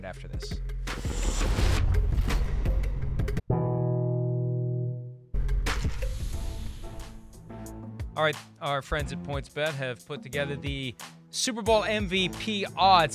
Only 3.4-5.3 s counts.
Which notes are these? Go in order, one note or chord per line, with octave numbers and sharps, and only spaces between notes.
B2 E3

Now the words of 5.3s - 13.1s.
All right, our friends at PointsBet have put together the Super Bowl MVP odds,